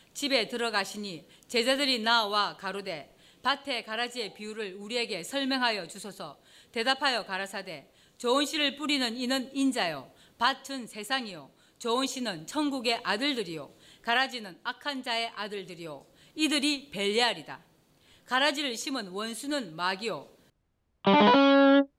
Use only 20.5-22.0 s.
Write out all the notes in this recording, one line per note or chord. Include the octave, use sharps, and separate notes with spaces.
G3
D4
G#3
B4
C#4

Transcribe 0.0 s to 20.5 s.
집에 들어가시니 제자들이 나와 가로되 밭에 가라지의 비유를 우리에게 설명하여 주소서. 대답하여 가라사대 좋은 씨를 뿌리는 이는 인자요 밭은 세상이요 좋은 씨는 천국의 아들들이요 가라지는 악한 자의 아들들이요 이들이 벨리알이다. 가라지를 심은 원수는 마귀요